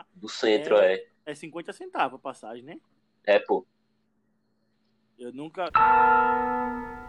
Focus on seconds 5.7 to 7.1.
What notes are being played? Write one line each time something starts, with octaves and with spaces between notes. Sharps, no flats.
B3 A#4 A5 E6